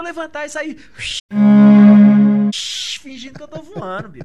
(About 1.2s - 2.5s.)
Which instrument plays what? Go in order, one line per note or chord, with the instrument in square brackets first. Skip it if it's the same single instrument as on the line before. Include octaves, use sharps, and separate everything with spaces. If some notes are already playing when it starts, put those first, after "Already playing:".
[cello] C#3 G#3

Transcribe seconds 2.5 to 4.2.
fingindo que eu tô voando, bicho.